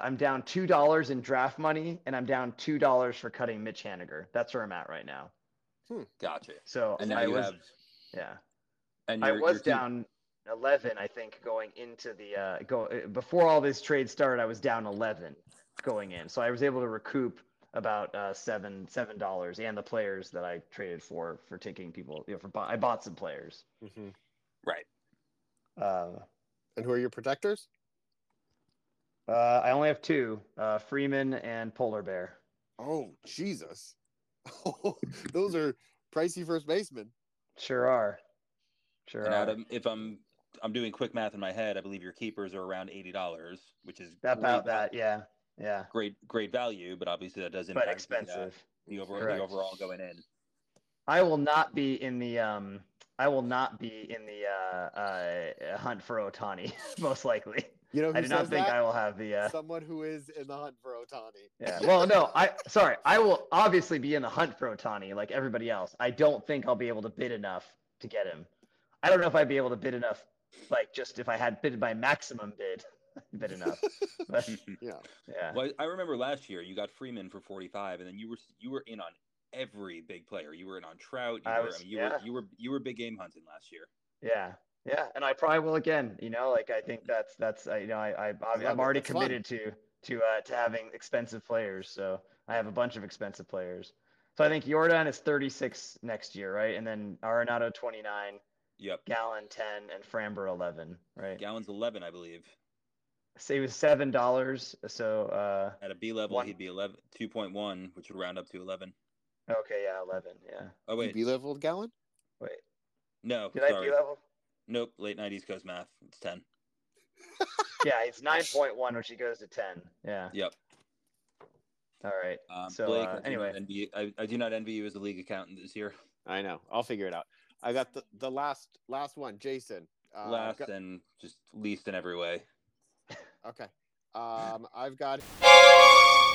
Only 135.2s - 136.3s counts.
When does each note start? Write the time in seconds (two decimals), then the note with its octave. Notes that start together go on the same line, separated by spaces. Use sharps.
135.42 C5 C#5 F5 G#5 D6
135.76 C#6 D6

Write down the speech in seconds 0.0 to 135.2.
I'm down two dollars in draft money, and I'm down two dollars for cutting Mitch Haniger. That's where I'm at right now. Hmm. Gotcha. So and I was. Have... Yeah. And I was down. 11, I think, going into the uh, go before all this trade started. I was down 11 going in, so I was able to recoup about uh, seven seven dollars and the players that I traded for for taking people. You know, for I bought some players. Mm-hmm. Right. Uh, and who are your protectors? Uh, I only have two: uh, Freeman and Polar Bear. Oh Jesus! those are pricey first basemen. Sure are. Sure. And Adam, if I'm I'm doing quick math in my head. I believe your keepers are around eighty dollars, which is about that. Yeah, yeah. Great, great value, but obviously that does impact but expensive. The, uh, the overall, the overall going in. I will not be in the um. I will not be in the uh, uh, hunt for Ohtani most likely. You know, I do not think that? I will have the uh... someone who is in the hunt for Ohtani. Yeah. Well, no, I sorry. I will obviously be in the hunt for Ohtani like everybody else. I don't think I'll be able to bid enough to get him. I don't know if I'd be able to bid enough like just if I had bid my maximum bid, bid enough. But, yeah, yeah. Well, I remember last year you got Freeman for forty five, and then you were you were in on every big player. You were in on Trout. You I were, was, I mean, you yeah. were you were you were big game hunting last year. Yeah, yeah, and I probably will again. You know, like I think that's that's uh, you know I, I I'm already committed fun. to to uh, to having expensive players. So I have a bunch of expensive players. So I think Yordan is 36 next year, right? And then Arenado 29. Yep. Gallen 10 and Framber 11, right? Gallen's 11, I believe. Say he was seven dollars. So uh, at a B level, one... he'd be 11, 2.1, which would round up to 11. Okay, yeah, 11, yeah. Oh wait, B level Gallen? Wait, no, did sorry. I B level? Nope, late 90s goes math. It's 10. yeah, it's 9.1, which he goes to 10. Yeah. Yep. All right. Um, so Blake, uh, anyway, envy, I, I do not envy you as a league accountant this year. I know. I'll figure it out. I got the, the last last one, Jason. Uh, last got... and just least in every way. Okay. Um, I've got